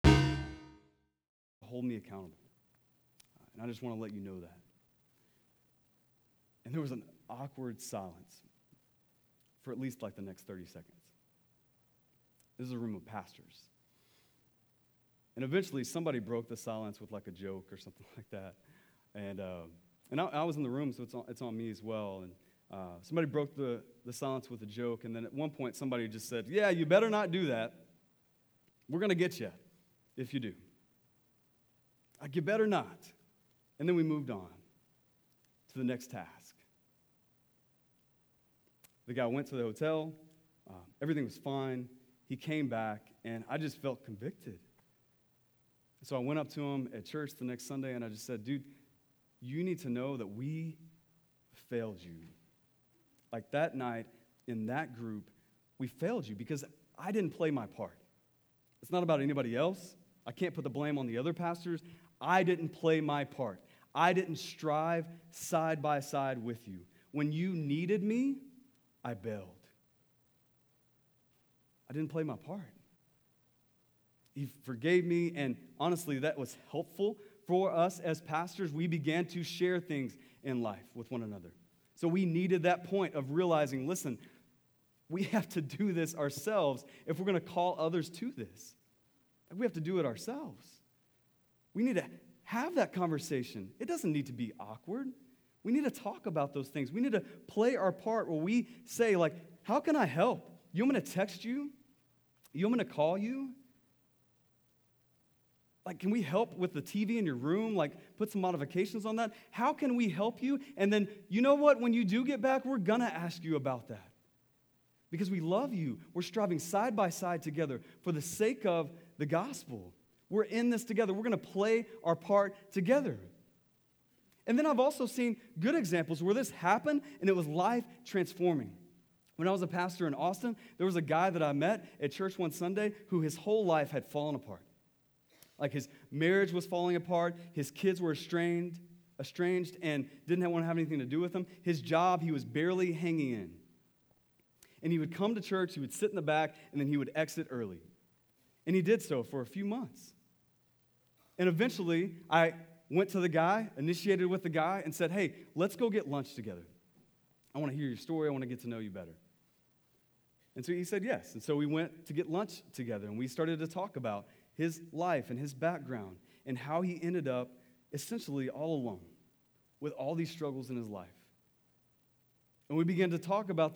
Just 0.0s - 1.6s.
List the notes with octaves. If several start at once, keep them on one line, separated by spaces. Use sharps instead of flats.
C#2 C#3 D#4